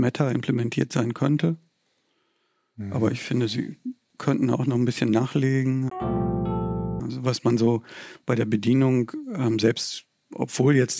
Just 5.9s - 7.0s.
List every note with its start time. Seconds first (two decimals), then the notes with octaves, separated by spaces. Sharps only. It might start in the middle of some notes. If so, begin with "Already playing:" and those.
5.91 F#4
6.00 C2 A#2 F3 A3 G4
6.45 A4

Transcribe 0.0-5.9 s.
Meta implementiert sein könnte. Mhm. Aber ich finde, sie könnten auch noch ein bisschen nachlegen,